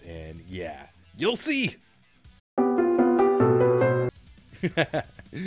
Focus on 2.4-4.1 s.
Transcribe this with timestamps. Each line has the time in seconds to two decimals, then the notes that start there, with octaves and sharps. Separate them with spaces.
2.58 B3 G4
2.78 F4
2.98 B3 F4
3.19 G4
3.40 B2 A4
3.60 B4
3.81 B2 C5